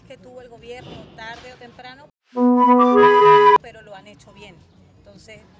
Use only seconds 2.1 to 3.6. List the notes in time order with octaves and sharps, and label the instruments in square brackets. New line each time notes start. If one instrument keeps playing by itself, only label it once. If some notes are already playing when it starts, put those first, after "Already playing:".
[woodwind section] B3
[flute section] B5
[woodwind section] B3
[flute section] D6
[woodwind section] G#4
[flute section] B5
[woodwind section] G#4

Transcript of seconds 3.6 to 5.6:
pero lo han hecho bien. Entonces,